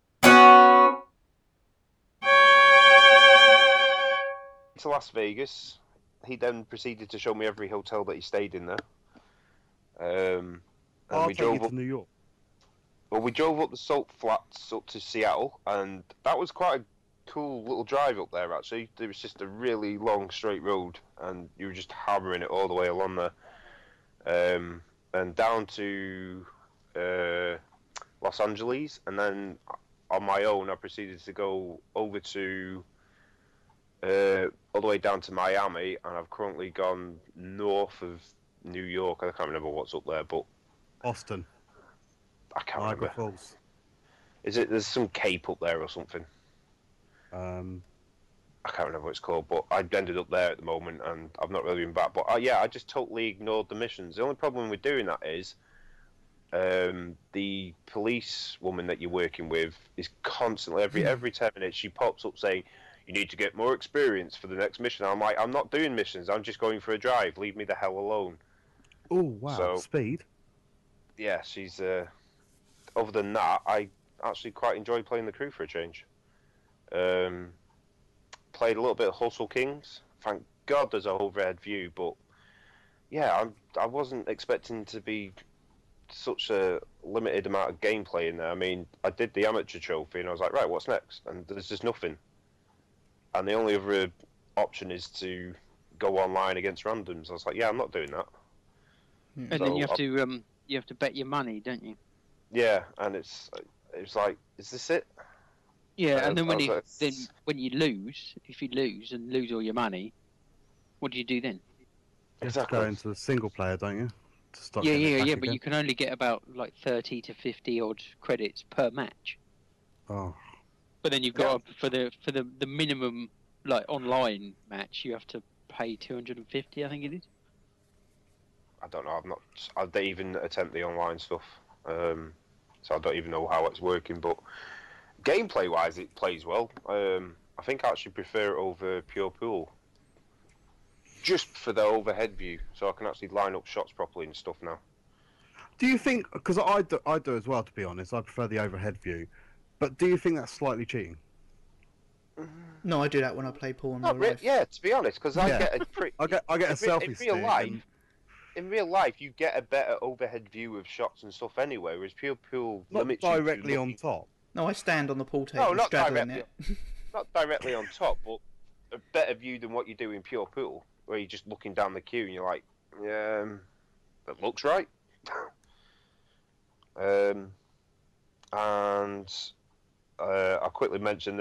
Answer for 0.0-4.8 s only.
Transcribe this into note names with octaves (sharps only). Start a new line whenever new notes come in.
B3 C#4 F#4
C#5 G5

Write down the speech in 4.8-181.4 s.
to Las Vegas. He then proceeded to show me every hotel that he stayed in there. Um, and I'll we drove up. to New York. Well, we drove up the Salt Flats up to Seattle, and that was quite a cool little drive up there. Actually, there was just a really long straight road, and you were just hammering it all the way along there. Um, and down to uh, Los Angeles, and then on my own, I proceeded to go over to uh, all the way down to Miami, and I've currently gone north of New York. I can't remember what's up there, but Boston, I can't Niagara remember. Falls. Is it there's some cape up there or something? Um, I can't remember what it's called, but I ended up there at the moment, and I've not really been back. But uh, yeah, I just totally ignored the missions. The only problem with doing that is um, the police woman that you're working with is constantly every every ten minutes she pops up saying you need to get more experience for the next mission. I'm like, I'm not doing missions. I'm just going for a drive. Leave me the hell alone. oh wow, So- speed. Yeah, she's. Uh, other than that, I actually quite enjoy playing the crew for a change. Um, played a little bit of Hustle Kings. Thank God there's a overhead view, but yeah, I'm, I wasn't expecting to be such a limited amount of gameplay in there. I mean, I did the amateur trophy, and I was like, right, what's next? And there's just nothing. And the only other option is to go online against randoms. I was like, yeah, I'm not doing that. And then you have I- to um you have to bet your money, don't you? Yeah, and it's it's like, is this it? Yeah, and then when you was then when you lose, if you lose and lose all your money, what do you do then? You have to go into the single player, don't you? To start yeah, getting yeah, back yeah, but you can only get about like thirty to fifty odd credits per match. Oh, But then you've got for the for the the minimum like online match, you have to pay two hundred and fifty. I think it is. I don't know. I've not. I don't even attempt the online stuff, um, so I don't even know how it's working. But gameplay wise, it plays well. Um, I think I actually prefer it over Pure Pool, just for the overhead view, so I can actually line up shots properly and stuff now. do you think? Because I do, I do as well. To be honest, I prefer the overhead view. But do you think that's slightly cheating? No, I do that when I play pool Not re- life. yeah, to be honest, because I Yeah. get a pretty. I get I get a in, selfie in real life. and- In real life, you get a better overhead view of shots and stuff anyway, whereas Pure Pool not limits you to directly on top. No, I stand on the pool table, No, not directly. it. not directly on top, but a better view than what you do in pure pool, where you're just looking down the queue and you're like, um, that looks right. um, and uh, I quickly mentioned